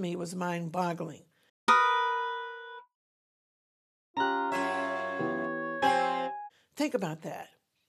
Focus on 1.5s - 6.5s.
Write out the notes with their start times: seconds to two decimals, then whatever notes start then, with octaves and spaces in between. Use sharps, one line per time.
1.68 A#4 B4 D#6
4.17 C#4 F4 G4 A#5 F#6
4.52 F#2 F4 C#5 E5
5.19 E3 B3 G4
5.82 F3 C4 G4 C5 G5 G#5